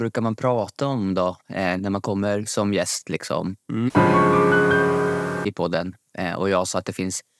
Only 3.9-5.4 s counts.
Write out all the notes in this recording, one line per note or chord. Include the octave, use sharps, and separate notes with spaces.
G1 F#2 C#3 F3 G#3 B5
C#6
D6
F#6
G6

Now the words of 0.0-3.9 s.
brukar man prata om då eh, när man kommer som gäst liksom, Mm.